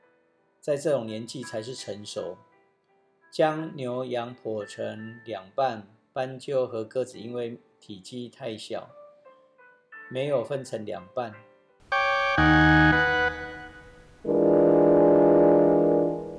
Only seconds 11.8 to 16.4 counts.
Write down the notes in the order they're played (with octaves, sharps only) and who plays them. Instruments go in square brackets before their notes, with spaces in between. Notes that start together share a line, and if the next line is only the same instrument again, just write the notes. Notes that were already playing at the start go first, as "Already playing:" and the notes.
[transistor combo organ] C#5 G5 D6
D#2 D#4 F#5 G#5
B4 F#5
[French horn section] E3 G#3 D4 F4 A#4